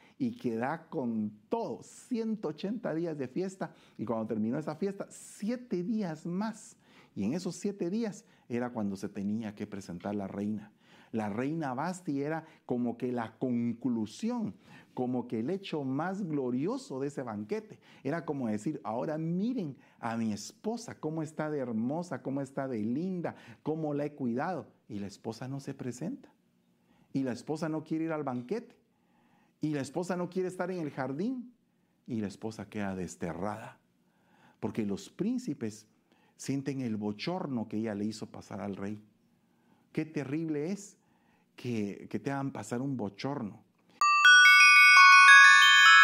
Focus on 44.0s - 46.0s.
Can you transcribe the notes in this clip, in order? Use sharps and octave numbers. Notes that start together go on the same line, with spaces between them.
D6
F#6
C#7
D#7
C#7
C#6
D#7
G#6
A6
G7
E6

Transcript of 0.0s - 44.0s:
y que da con todo, 180 días de fiesta. Y cuando terminó esa fiesta, siete días más. Y en esos siete días era cuando se tenía que presentar la reina. La reina Basti era como que la conclusión, como que el hecho más glorioso de ese banquete. Era como decir, ahora miren a mi esposa, cómo está de hermosa, cómo está de linda, cómo la he cuidado. Y la esposa no se presenta. Y la esposa no quiere ir al banquete. Y la esposa no quiere estar en el jardín. Y la esposa queda desterrada. Porque los príncipes sienten el bochorno que ella le hizo pasar al rey. Qué terrible es que, te hagan pasar un bochorno.